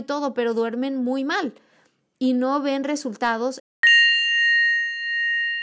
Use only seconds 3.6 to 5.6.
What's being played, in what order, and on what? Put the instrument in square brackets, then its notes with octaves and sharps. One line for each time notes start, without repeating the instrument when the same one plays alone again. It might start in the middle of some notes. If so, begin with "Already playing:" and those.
[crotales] A#6 F7